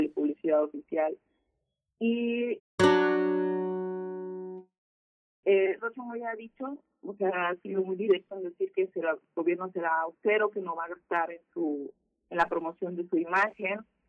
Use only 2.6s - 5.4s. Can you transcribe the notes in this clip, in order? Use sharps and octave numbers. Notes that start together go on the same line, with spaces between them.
F#3 D4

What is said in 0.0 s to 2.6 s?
y publicidad oficial. Y